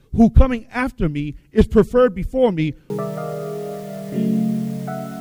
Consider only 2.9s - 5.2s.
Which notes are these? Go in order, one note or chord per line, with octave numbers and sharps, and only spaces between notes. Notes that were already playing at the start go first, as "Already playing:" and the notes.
Already playing: C3 D#3 G3 G#4 A#4
D5 E5
D#5 F5
C#3 F#3 A3
E5 F#5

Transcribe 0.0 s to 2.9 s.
who coming after me is preferred before me,